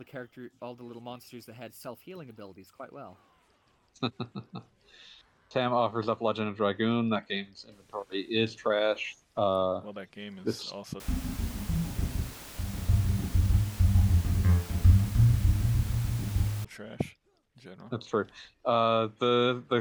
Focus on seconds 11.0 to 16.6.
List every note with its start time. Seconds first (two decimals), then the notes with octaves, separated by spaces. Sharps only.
11.08 C4
11.24 C4
11.39 A#3
11.54 G#3
11.69 E3
11.85 C#3
11.98 C3
12.15 C3
12.59 G2
12.74 F2
12.89 G#2
13.04 G2
13.19 F2
13.34 G2
13.50 G#2
13.80 G2
13.94 G2
14.09 F2
14.25 F2
14.35 G2
14.44 F2
14.70 F2
14.84 G2
14.99 G#2
15.15 A#2
15.29 G2
15.44 G#2
15.60 A#2
15.74 G#2
15.89 A#2
16.04 A#2
16.19 G#2
16.35 G#2